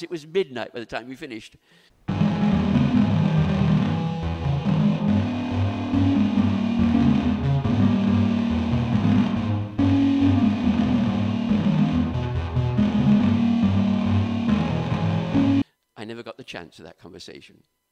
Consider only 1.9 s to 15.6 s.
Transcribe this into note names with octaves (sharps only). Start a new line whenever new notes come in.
G2 E3
E3 G#3
E3
E3 G#3
E2 G3 A#3
C#3 G#3 B3
G#2 E3 G#3
D#3 G3
D#3 G3
E2 D#3 G3
D#3 G3
B2 D#3 G3
G3 A#3
G2 E3
E2
C#3
G2 D#3 G3
E3 G#3
G2 G#3 B3
G2
G2 A#3 C#4
G#3 B3
G2 G3 A#3
E2 G3 A#3
A#3 C#4
C#3
G#3 B3
E2
C#3
G#2 A#3
B3
G3 A#3
G2 G3 A#3
E2
B2
G#2 E3 G#3
G#3 B3
G3 A#3
G#2
G2 A#3 C#4
G2 C#4
B3
A#3
G#3 B3
E2 G3 A#3
G#3 B3
B2
G3 A#3
G#2
G2 E3 G#3
D#3 G3
G#3 B3
E2
B2
E2
B2
E2 G#3 B3
G#3 B3
C#3
G#3 B3
G2 G3 A#3
G2 G3 A#3
G2
E2 E3 G#3
B2
G#2 E3 G#3
G#2 A#3 C#4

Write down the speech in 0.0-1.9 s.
It was midnight by the time we finished.